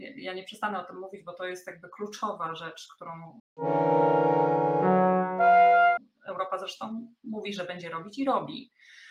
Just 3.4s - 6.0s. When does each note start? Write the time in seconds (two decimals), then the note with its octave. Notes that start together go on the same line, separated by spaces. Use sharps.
3.59 D3 E3 C#4 A#4
4.82 F#3
5.40 B4 F5